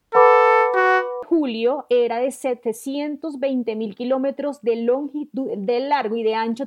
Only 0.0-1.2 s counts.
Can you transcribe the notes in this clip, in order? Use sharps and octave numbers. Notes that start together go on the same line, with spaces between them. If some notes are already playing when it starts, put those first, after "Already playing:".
A4 B4 F#5 B5 D6
F#4